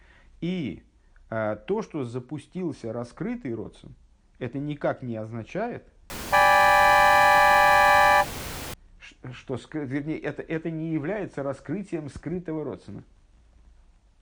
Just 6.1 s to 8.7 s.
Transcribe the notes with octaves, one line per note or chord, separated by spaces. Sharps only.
D5 G5 G#5 B5